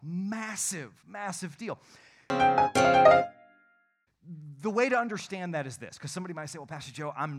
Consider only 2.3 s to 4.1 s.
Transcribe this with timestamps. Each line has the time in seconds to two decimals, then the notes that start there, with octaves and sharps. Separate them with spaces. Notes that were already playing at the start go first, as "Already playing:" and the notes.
Already playing: C#3 F3 C4
2.40 G5
2.58 G#5
2.75 C#3 F3 C4 G5
2.84 F5
2.94 G5
3.05 D#5
3.11 F5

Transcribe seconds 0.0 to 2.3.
Massive, massive deal.